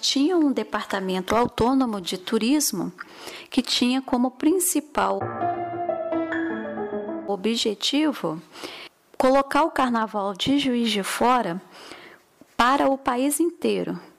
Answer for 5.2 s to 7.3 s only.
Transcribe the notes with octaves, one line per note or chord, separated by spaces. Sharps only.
A#1
F4
F5
F4
E5
E4
G#6
A3
D5
G#4
G#3
E4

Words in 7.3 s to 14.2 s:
objetivo colocar o carnaval de Juiz de Fora para o país inteiro,